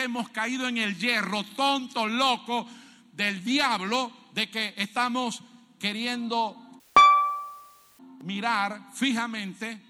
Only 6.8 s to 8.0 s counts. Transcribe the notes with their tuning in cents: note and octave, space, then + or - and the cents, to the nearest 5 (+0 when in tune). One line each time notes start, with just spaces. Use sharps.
D6 -20